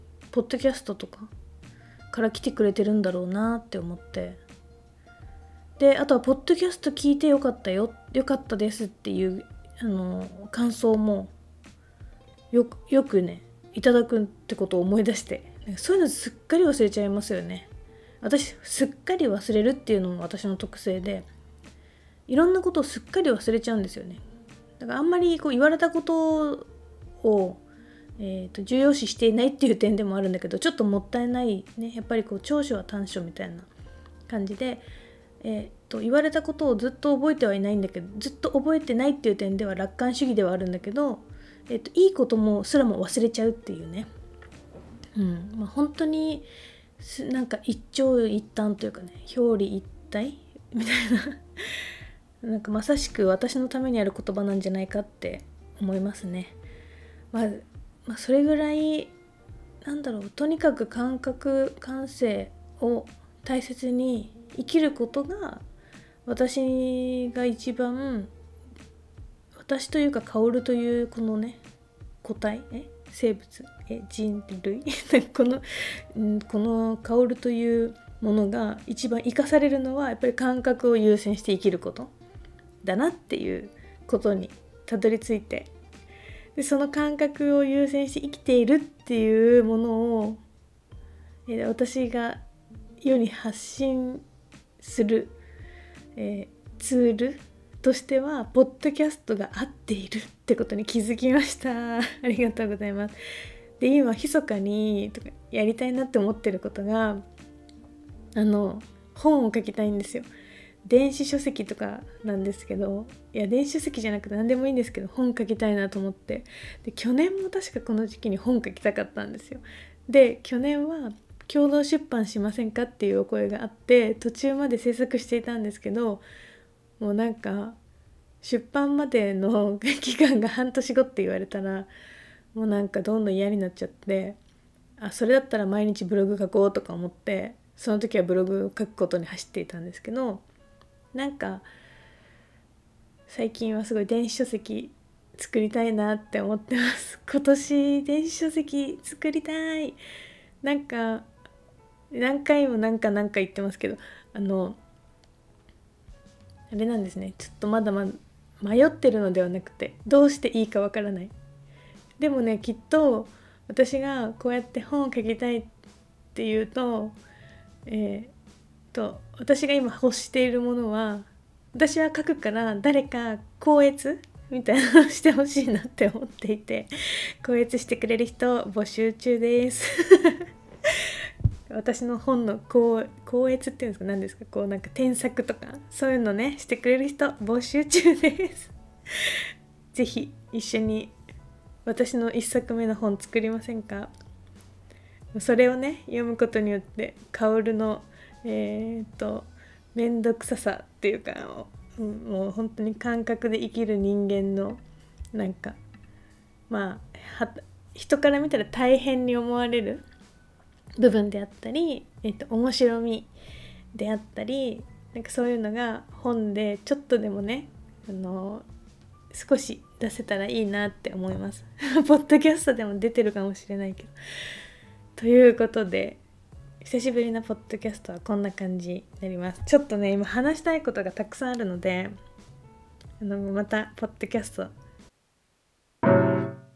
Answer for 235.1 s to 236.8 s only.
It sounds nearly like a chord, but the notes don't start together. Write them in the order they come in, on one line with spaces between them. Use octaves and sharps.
C3 F#3 A2